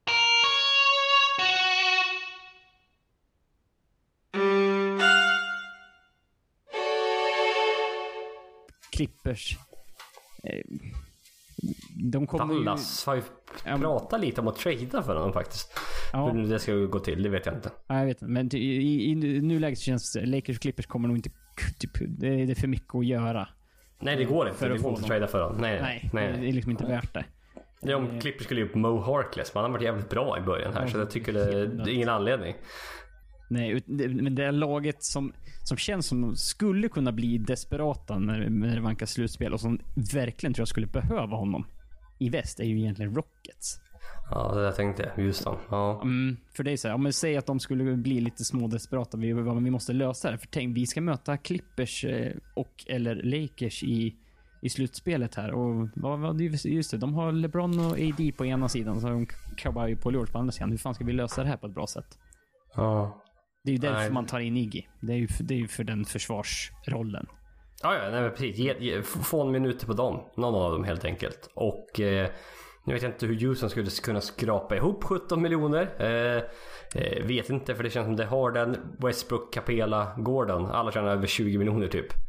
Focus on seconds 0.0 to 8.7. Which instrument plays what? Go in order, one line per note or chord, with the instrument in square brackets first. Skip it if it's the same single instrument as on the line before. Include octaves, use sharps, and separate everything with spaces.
[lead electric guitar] A#4
C#5
F#4
[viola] G3
F5 F#5
[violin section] F#4 A4 C#5 D5